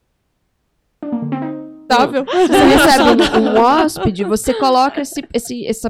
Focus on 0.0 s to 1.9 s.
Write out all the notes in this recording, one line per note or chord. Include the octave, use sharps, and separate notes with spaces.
D4
A#3
D3
C4
D#4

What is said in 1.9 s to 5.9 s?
um, você recebe um, um hóspede, você coloca esse, esse- essa